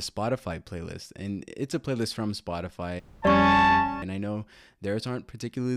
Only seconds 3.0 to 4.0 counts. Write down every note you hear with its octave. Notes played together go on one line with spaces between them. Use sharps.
F2 G3 C#4 D5 A5 C#6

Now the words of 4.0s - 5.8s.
And I know theirs aren't particularly